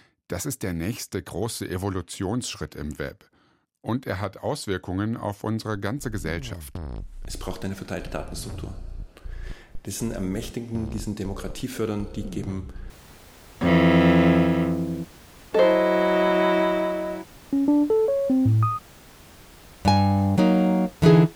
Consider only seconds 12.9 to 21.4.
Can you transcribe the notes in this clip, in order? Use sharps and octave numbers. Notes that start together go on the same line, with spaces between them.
F2 E3
F#3 E4 A4 C5 D#5
C#4
D4
A4
C#5
C4
A2
D#6
G2 G#5
F#3 A#3 D#4
D3 E3 D#4 G#4